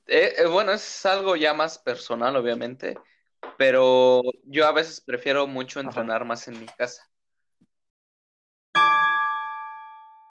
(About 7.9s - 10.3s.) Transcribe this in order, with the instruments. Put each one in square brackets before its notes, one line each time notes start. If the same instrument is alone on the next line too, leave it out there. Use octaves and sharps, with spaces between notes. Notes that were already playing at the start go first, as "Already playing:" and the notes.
[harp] A5 D6 G#6